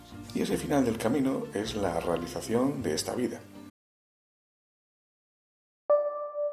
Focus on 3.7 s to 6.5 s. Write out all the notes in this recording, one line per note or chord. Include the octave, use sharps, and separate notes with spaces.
D5